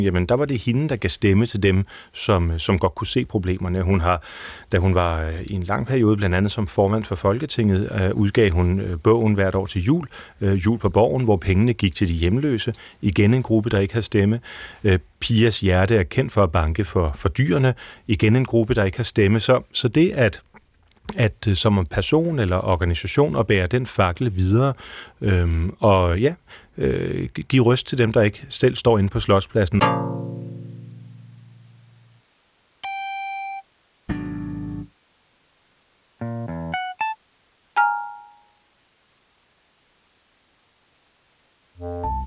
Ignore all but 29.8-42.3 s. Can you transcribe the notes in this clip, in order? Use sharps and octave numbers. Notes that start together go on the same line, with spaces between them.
A#2 C#3 F3 A#3 F5
G5
G#1 B2 F#3 D4
A#2
E2
F#5
A5
G#5 A#5 F6
F2
G1 C2 A5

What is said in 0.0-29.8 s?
jamen der var det hende, der gav stemme til dem, som, som godt kunne se problemerne. Hun har, da hun var i en lang periode, blandt andet som formand for Folketinget, øh, udgav hun bogen hvert år til jul, øh, Jul på Borgen, hvor pengene gik til de hjemløse. Igen en gruppe, der ikke har stemme. Øh, Pias hjerte er kendt for at banke for, for dyrene. Igen en gruppe, der ikke har stemme. Så, så det at at øh, som en person eller organisation at bære den fakkel videre, øhm, og ja, øh, give røst til dem, der ikke selv står inde på slotspladsen